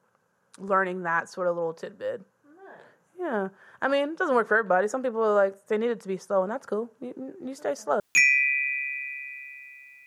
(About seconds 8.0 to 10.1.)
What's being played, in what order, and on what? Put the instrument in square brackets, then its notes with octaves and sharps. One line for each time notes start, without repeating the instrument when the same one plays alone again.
[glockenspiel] B6 D7 D#7